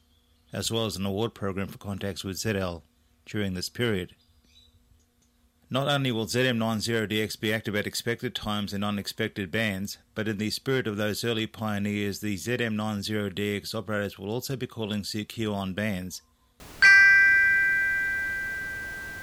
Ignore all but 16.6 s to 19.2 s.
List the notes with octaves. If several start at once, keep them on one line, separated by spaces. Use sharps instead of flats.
G6 B6 D7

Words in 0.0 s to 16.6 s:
as well as an award program for contacts with ZL during this period. Not only will ZM90DX be active at expected times and unexpected bands, but in the spirit of those early pioneers, the ZM90DX operators will also be calling CQ on bands,